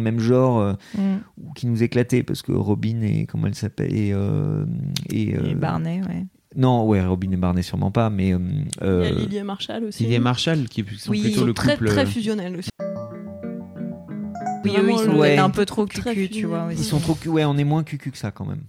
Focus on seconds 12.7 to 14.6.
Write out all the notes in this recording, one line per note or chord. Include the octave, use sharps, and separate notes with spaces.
F3 G#3 D5
A2 D5
F3 G#3
F#2
D#3 F#3 A#3
F#2
D#3 F#3 A#3
F2
C3 D#3 G#3
F2
F5
C3 D#3 G#3
F#5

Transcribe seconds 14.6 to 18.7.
Oui, Vraiment, ils sont Ouais. peut-être un peu trop cucu, tu vois. ils sont trop cu- ouais on est moins cucu que ça quand même.